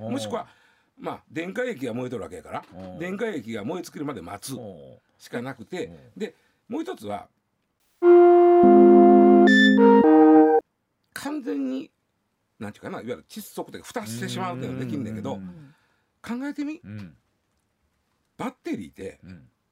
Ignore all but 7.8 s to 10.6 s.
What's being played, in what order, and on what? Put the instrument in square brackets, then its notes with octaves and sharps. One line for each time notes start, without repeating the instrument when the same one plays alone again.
[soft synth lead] F4
[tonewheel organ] G#3 C4
[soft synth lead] A6
A#4
[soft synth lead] D#4 [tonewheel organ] A#4 G5